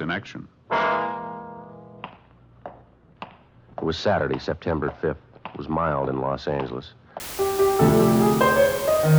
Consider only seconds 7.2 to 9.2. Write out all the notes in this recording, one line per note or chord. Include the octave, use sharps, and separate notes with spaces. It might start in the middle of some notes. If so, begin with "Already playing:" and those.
G4
G4
D2 C3 F3 A4
G4
G#4
C5
C#5
D#5
D#3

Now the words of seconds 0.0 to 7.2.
in action. It was Saturday, September 5th. It was mild in Los Angeles.